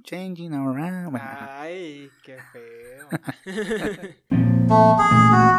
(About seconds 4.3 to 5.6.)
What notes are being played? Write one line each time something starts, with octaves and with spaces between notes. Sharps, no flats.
A#2 F3 C4
A3
G#4
A1 A#2 A3
F#4